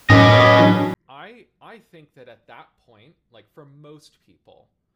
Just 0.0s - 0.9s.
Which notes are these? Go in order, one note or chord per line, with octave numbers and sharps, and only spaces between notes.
F#2 A2 C#4 B4 D#5 D6
F#3 D4